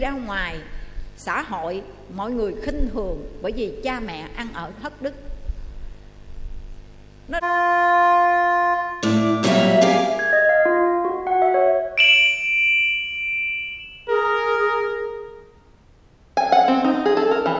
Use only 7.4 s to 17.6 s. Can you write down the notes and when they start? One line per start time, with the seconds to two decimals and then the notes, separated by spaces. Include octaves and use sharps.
7.42 F4
9.03 A2 D5
9.43 F2 A#2 F#3 G3 E5 F5
9.81 G4 G#4 A#4 F5 G#5
10.19 G#6
10.33 D#5
10.49 F5
10.65 F4
11.05 F#4
11.27 F#5
11.42 E5
11.54 C#5
11.98 D7 E7 F#7
14.09 G#4 A#4
16.37 G#5
16.52 F#5
16.68 C4
16.84 D#4
17.05 G#4
17.17 A4
17.31 A#4
17.46 E3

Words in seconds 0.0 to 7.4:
ra ngoài xã hội, mọi người khinh thường bởi vì cha mẹ ăn ở thất đức. Nó